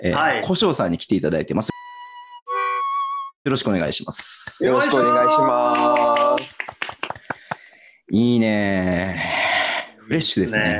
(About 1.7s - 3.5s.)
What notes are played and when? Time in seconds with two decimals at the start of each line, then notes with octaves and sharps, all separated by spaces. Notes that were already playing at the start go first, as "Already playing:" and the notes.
Already playing: B5
2.46 G4 B4 C#6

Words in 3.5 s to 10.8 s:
よろしくお願いします。よよろしくお願いします。いいねフレッシュですね。